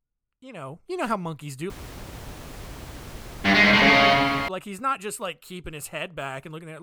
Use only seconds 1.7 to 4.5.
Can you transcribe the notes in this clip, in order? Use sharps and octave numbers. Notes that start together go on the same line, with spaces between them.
G2
G#3
G#2
A2
C#3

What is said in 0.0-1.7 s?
you know, you know how monkeys do.